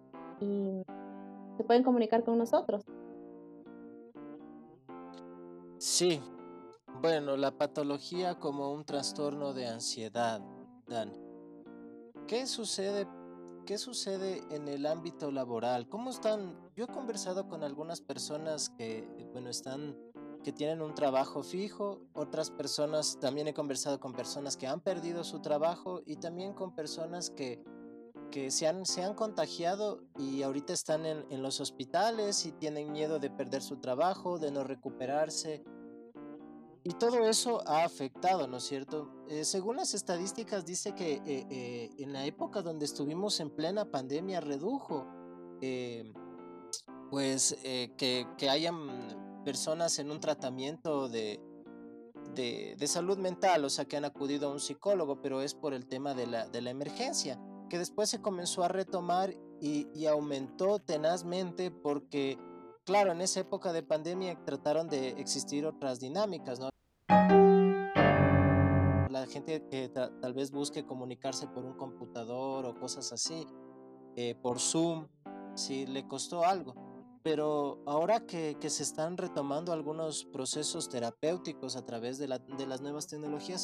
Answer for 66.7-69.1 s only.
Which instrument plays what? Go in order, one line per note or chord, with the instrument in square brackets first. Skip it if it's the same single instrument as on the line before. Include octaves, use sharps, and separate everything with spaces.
[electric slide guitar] F#3 [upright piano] D#5 G#5
[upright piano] G4
[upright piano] G1 D5 [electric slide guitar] F#3 A3 F5
[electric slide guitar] F#2 C#3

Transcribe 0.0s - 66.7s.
y se pueden comunicar con nosotros. Sí, bueno, la patología como un trastorno de ansiedad, Dan. ¿Qué sucede ¿qué sucede en el ámbito laboral? ¿Cómo están? Yo he conversado con algunas personas que, bueno, están, que tienen un trabajo fijo, otras personas, también he conversado con personas que han perdido su trabajo y también con personas que, que se, han, se han contagiado y ahorita están en, en los hospitales y tienen miedo de perder su trabajo, de no recuperarse. Y todo eso ha afectado, ¿no es cierto? Eh, según las estadísticas dice que eh, eh, en la época donde estuvimos en plena pandemia redujo, pues que, que, hayan personas en un tratamiento de, de, salud mental, o sea, que han acudido a un psicólogo, pero es por el tema de la, de la emergencia, que después se comenzó a retomar y, y aumentó tenazmente porque claro, en esa época de pandemia trataron de existir otras dinámicas, ¿no?